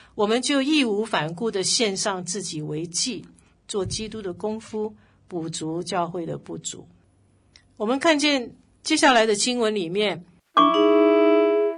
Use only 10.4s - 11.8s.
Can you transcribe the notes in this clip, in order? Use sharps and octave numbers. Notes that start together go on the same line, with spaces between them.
D4 E4 C#6 D6
D#4 G#4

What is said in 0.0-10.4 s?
我们就义无反顾地献上自己为祭，做基督的功夫，补足教会的不足。我们看见接下来的经文里面，